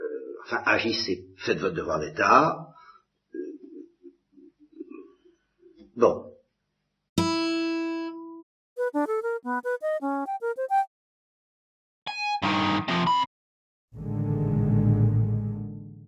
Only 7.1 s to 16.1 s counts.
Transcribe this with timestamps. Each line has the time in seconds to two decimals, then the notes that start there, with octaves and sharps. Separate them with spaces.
7.18 E4
8.77 B4
8.94 D4
9.07 A4
9.23 A#4
9.44 B3
9.64 B4
9.82 D#5
10.01 C#4
10.27 G5
10.41 A#4
10.57 C5
10.70 G5
12.07 G#5
12.42 G2 D#3
12.89 C3 F3
13.07 C3 B5
13.94 A1 A#2 D3 D#3 G#3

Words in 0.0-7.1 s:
enfin agissez, faites votre devoir d'État. bon.